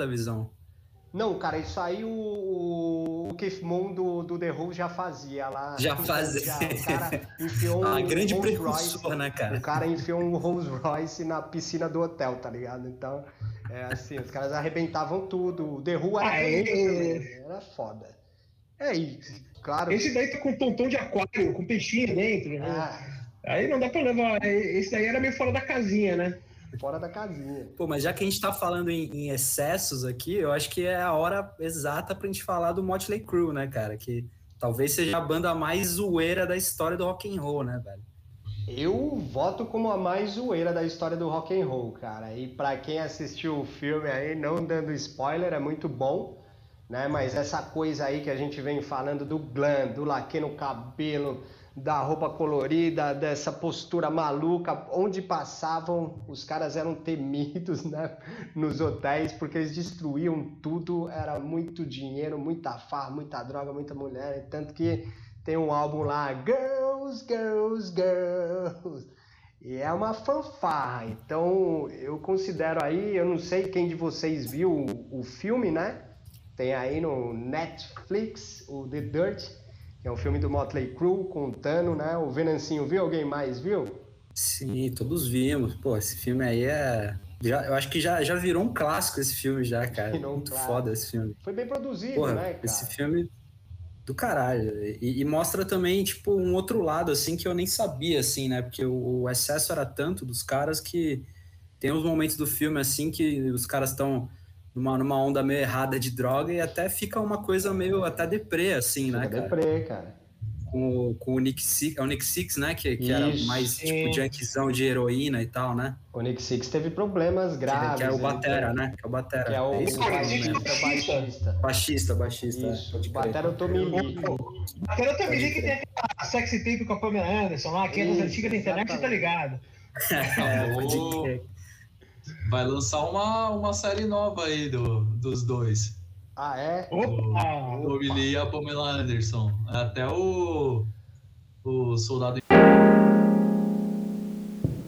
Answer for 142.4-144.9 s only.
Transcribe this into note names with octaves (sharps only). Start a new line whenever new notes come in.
F3 G#3 A#3 C#4 G4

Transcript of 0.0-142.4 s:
da visão? Não, cara, isso aí o, o Keith Moon do, do The Who já fazia lá. Já fazia. Já, o cara enfiou um ah, grande Rolls Royce, né, cara? O cara enfiou um Rolls Royce na piscina do hotel, tá ligado? Então, é assim, os caras arrebentavam tudo. O The Who era, é... era foda. É, e, claro. Esse daí tá com um pontão de aquário, com peixinho dentro. Né? Ah. Aí não dá pra levar. Esse daí era meio fora da casinha, né? Fora da casinha. Pô, mas já que a gente tá falando em, em excessos aqui, eu acho que é a hora exata pra gente falar do Motley Crue, né, cara? Que talvez seja a banda mais zoeira da história do rock and roll, né, velho? Eu voto como a mais zoeira da história do rock and roll, cara. E para quem assistiu o filme aí, não dando spoiler, é muito bom né? Mas essa coisa aí que a gente vem falando do glam, do laque no cabelo, da roupa colorida, dessa postura maluca, onde passavam, os caras eram temidos, né? Nos hotéis, porque eles destruíam tudo, era muito dinheiro, muita farra, muita droga, muita mulher, tanto que tem um álbum lá, Girls, Girls, Girls. E é uma fanfarra, então eu considero aí, eu não sei quem de vocês viu o, o filme, né? Tem aí no Netflix o The Dirt, que é um filme do Motley Crue contando, né? O Venancinho viu? Alguém mais viu? Sim, todos vimos. Pô, esse filme aí é. Já, eu acho que já, já virou um clássico esse filme, já, cara. Muito claro. foda esse filme. Foi bem produzido, Porra, né, cara? Esse filme do caralho. E, e, mostra também, tipo, um outro lado, assim, que eu nem sabia, assim, né? Porque o, o excesso era tanto dos caras que tem uns momentos do filme, assim, que os caras estão numa, numa onda meio errada de droga e até fica uma coisa meio até deprê, assim, né, cara? Deprê, cara. com, com o Nick Six, é o Nick Six, né? Que, que era mais tipo junkzão de heroína e tal, né? O Nick Six teve problemas graves. que é o Batera, né? Que é o Batera. Que é o, É isso o Cara, mesmo, existe né? baixista, baixista. Baixista, baixista. é, Isso, crer. Batera é o Tommy Lee. Aquela também que tem aquela sexy tape com a Pamela Anderson lá, que é das antigas da internet, você tá ligado? É, pode crer. Vai lançar uma, uma série nova aí do, dos dois. Ah, é? Opa! O Tommy Lee e a Pamela Anderson. Até o, o Soldado